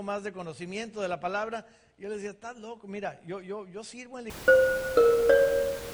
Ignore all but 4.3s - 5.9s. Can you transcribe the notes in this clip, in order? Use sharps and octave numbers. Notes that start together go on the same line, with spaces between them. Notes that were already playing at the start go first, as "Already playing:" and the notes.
C5
A#4
C#5